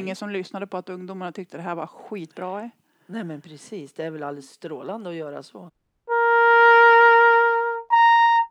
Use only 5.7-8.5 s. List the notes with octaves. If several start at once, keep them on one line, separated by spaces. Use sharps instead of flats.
A#4
A#5